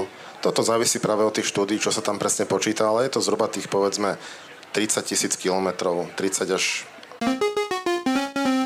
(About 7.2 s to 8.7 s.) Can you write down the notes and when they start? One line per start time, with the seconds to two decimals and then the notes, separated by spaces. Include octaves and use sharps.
7.21 A#3
7.27 C4
7.41 G#4
7.57 G#4
7.71 F#4
7.86 F4
8.06 C4
8.16 C#4
8.36 C#4
8.45 C4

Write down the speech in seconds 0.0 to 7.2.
Áno, toto závisí práve od tých štúdí, čo sa tam presne počíta, ale je to zhruba tých povedzme 30 tisíc kilometrov, 30 až